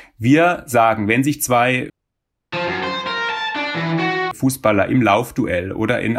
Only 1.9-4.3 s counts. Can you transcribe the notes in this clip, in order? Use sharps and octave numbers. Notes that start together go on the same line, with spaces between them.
F3
F#2
C5
A#4
A5
D4
E3
F#4